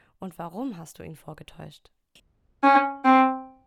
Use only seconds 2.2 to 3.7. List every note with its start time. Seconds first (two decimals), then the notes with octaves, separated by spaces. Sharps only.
2.63 C#4
3.05 C4